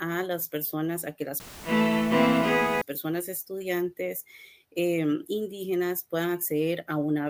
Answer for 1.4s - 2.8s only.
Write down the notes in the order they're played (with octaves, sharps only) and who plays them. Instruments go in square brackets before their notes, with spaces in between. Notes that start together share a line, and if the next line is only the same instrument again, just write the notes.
[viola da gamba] E3 A3
E3 A#3 C4
B3 G#4